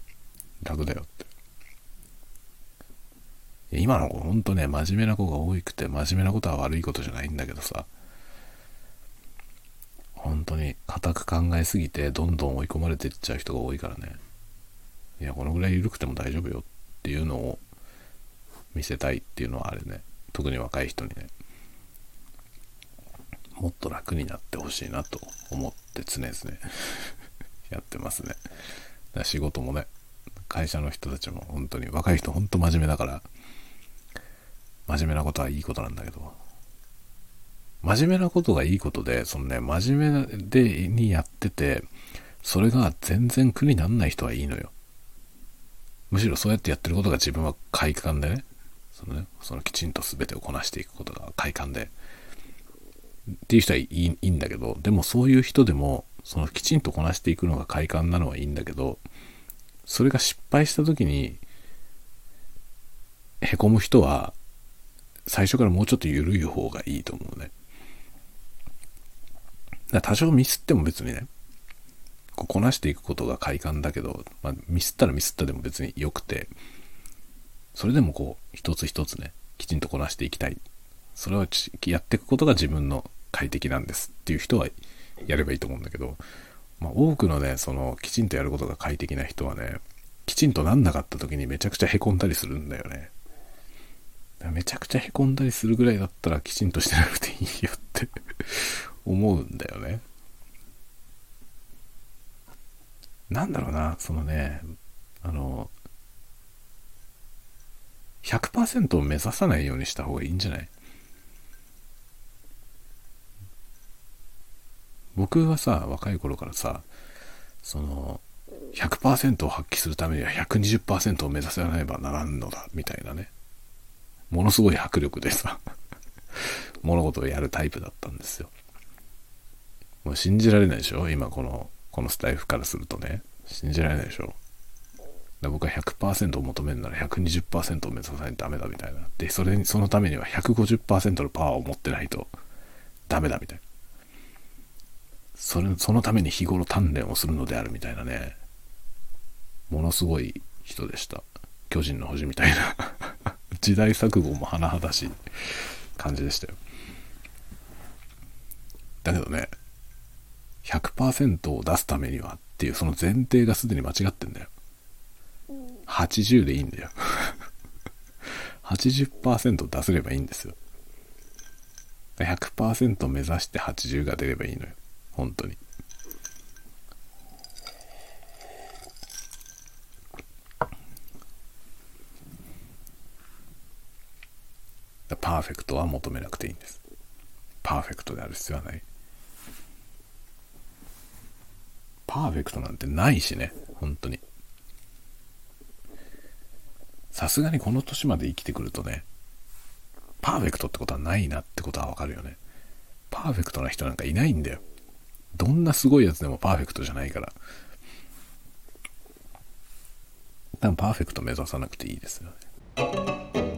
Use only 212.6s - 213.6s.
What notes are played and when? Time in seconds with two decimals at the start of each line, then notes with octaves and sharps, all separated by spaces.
212.77 C#4 D4 F4 A4 B4 E5
212.93 G3 C#5
213.07 F#3 D4 F#4
213.35 E2 G2 D#3 G3 B3